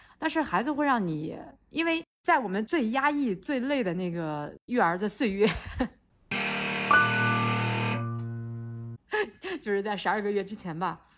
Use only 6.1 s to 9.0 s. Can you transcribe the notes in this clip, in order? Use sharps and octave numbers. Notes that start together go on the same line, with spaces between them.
G3 A#3
A#2 D6 F#6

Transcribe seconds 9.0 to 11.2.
就是在十二个月之前吧。